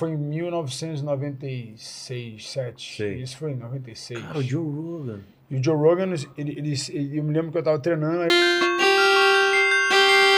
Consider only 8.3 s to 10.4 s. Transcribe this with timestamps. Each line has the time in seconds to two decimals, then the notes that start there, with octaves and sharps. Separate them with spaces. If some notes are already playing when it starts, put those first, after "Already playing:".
Already playing: F4 G7
8.42 G6
8.61 C#6
8.79 G4 F7
8.98 F6
9.16 C#6
9.34 G6
9.53 C7
9.71 G6
9.90 G4 G7
10.09 C7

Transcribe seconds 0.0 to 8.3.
foi em 1996, 7. Sei. Isso foi em 96. Cara, o Joe Rogan. E o Joe Rogan, ele, ele, ele- eu me lembro que eu tava treinando, aí